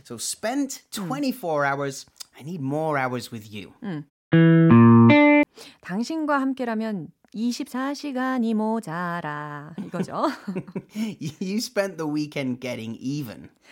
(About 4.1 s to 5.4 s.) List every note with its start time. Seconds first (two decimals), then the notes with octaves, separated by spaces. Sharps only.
4.33 E3
4.71 A#2
5.10 D4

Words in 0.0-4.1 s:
So spent 24 hours. I need more hours with you.